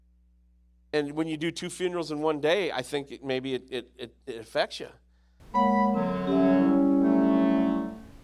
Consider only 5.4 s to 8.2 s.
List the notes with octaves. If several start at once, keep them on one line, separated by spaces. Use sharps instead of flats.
G#3 A#3 C#5 F#5 B5
F#2 D3 F#3 C4
G3 C#4 G4 E5
E4
D3 F#3 A3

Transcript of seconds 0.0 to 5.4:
And when you do two funerals in one day, I think it, maybe it, it, it affects you.